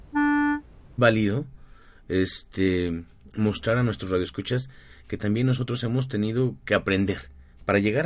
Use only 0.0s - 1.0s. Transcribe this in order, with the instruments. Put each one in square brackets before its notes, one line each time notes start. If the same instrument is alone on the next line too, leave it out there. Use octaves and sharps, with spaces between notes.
[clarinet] D4